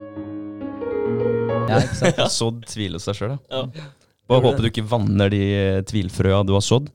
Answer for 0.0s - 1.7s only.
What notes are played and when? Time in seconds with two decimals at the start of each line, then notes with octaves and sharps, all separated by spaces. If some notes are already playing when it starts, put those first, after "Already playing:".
Already playing: G#2 C#5
0.16 G#2
0.61 C#4
0.81 A#4
0.91 G#4
1.05 A#2
1.20 A#4
1.49 A#2 C#5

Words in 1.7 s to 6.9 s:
Ja, ikke sant? Jeg sådd tvil hos deg sjøl. Ja. Bare håper du ikke vanner de eh, tvilfrøa du har sådd.